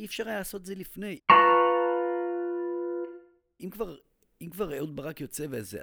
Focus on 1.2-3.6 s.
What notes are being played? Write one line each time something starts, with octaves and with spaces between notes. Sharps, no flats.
F4 B4 A5 A#5 C#6